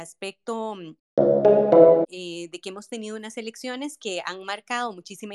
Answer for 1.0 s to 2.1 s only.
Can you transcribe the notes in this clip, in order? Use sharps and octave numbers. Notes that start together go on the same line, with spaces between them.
C#2
G#3
E3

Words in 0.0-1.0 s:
aspecto mm,